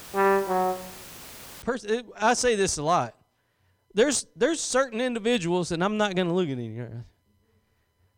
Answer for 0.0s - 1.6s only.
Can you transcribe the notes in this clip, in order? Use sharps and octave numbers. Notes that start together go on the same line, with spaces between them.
G3
F#3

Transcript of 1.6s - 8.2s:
person, I say this a lot. There's, there's certain individuals, and I'm not going to look at any.